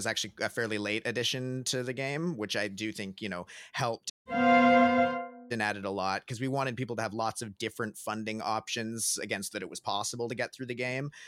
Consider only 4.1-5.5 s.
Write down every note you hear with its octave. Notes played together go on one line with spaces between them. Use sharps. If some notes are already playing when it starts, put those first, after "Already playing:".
B3 C5 F5